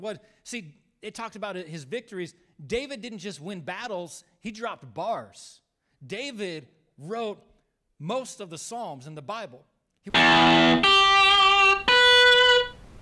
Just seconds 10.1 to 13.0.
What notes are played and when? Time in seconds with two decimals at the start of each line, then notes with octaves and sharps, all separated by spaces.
10.15 E2
10.84 G4
11.88 B4